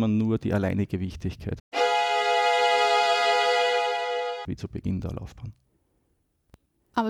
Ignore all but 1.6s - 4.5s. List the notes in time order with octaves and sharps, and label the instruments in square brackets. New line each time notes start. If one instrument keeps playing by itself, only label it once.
[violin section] G#4 B4 [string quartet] F5